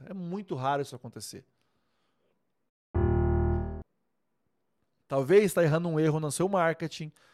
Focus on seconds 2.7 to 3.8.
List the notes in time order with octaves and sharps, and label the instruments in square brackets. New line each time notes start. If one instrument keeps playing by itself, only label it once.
[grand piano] D#1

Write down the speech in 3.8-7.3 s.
Talvez está errando um erro no seu marketing,